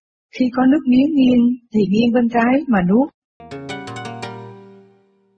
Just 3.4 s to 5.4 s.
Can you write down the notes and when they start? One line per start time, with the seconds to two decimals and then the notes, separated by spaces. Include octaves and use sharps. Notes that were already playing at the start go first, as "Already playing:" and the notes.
Already playing: E2 A#3
3.51 C#3
3.69 G3 F#5
3.87 A#2
3.96 F#5
4.05 A#3
4.22 G3 A#4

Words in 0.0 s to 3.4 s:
khi có nước miếng nghiêng thì nghiêng bên trái mà nuốt.